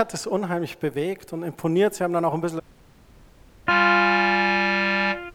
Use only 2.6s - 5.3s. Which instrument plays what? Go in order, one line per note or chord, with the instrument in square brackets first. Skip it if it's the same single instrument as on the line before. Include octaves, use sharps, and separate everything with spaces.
[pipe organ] G3 G#5 [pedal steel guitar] F4